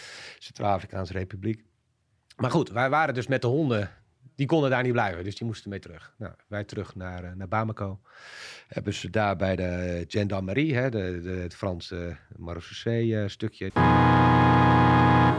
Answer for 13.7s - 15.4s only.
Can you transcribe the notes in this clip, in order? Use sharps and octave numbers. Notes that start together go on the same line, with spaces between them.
F2 B2 D#3 G#4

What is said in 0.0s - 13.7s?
Centraal-Afrikaanse Republiek. Maar goed, wij waren dus met de honden. Die konden daar niet blijven, dus die moesten mee terug. Nou, wij terug naar, eh, naar Bamako. Hebben ze daar bij de gendarmerie, hè, de, de, het Franse marechaussee eh, stukje.